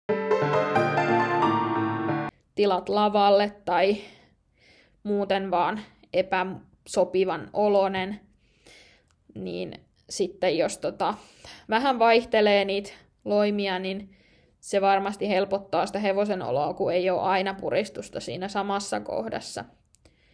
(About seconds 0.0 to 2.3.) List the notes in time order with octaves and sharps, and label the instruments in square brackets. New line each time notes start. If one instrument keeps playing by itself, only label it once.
[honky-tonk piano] G3 A4
A4 C5
D3
C5 D#5
A#2 D#5 G5
F5 A5
A#2
A5 C6
A2 A#5 D6
A2
D3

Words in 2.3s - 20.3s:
tilat lavalle tai muuten vaan epäsopivan olonen, niin sitten jos tota, vähän vaihtelee niitä loimia, niin se varmasti helpottaa sitä hevosen oloa, kun ei ole aina puristusta siinä samassa kohdassa.